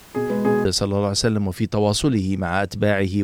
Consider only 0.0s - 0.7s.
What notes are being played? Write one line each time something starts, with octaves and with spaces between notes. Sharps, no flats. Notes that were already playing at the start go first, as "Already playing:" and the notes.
B2 G#4
G#3 B4
B2 G#4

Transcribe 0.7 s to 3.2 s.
صلى الله عليه وسلم وفي تواصله مع أتباعه